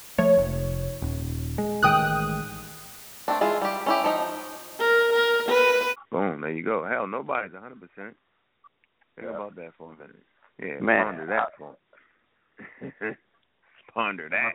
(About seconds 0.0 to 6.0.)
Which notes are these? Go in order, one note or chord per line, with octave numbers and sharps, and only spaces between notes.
F3 A3 C#5
F1
D#1
G#3
A1 D#3 G#3 G5 D#6 F#6
A3 C4 D4
E3 G#3 E4 F4 G#4
G3 G4
C#4 E4 G4
F3 D#4
A#4
A#4
B4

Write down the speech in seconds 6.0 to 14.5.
Boom. There you go. Hell, nobody's a hundred percent. Think Yeah. about that for a minute. Yeah, Man, ponder that for. ponder I that.